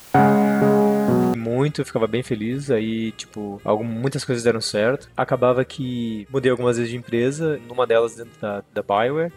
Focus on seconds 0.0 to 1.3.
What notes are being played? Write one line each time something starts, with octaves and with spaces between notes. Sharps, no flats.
C#3 G#3 F#5
C#3 G#3
B2 F#3